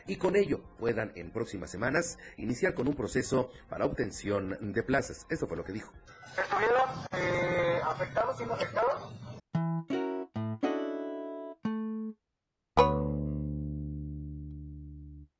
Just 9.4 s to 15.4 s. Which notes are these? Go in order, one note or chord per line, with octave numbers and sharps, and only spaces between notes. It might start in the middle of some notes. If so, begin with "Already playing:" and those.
E3
C#4 E4 F#4 A#4
A2
C#4 D4 E4 F#4 A4 D#5
A3
D2 B3 B4 C#5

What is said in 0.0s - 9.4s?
y con ello puedan en próximas semanas iniciar con un proceso para obtención de plazas. Esto fue lo que dijo. Estuvieron eh, afectados, siendo afectados.